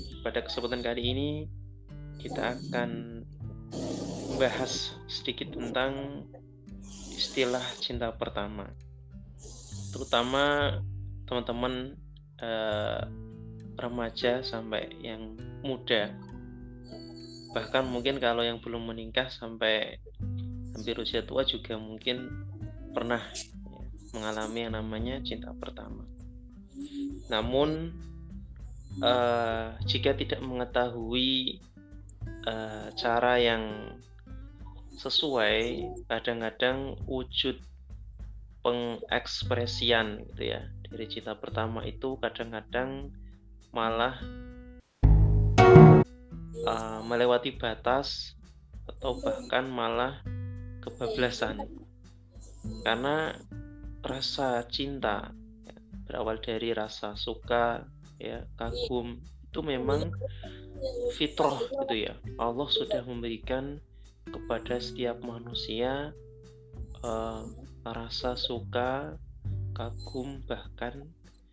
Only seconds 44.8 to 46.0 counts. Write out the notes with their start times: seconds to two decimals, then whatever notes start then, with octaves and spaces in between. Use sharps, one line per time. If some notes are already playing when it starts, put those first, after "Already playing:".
45.03 G#1
45.58 A#2 F#4
45.75 D#3 A3